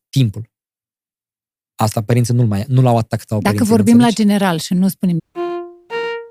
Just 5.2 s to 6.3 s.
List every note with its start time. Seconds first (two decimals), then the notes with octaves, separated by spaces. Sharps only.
5.36 F4
5.91 A#4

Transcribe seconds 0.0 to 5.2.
Timpul. Asta părinții nu-l mai, nu l-au atacat Dacă părinții, vorbim la general și nu spunem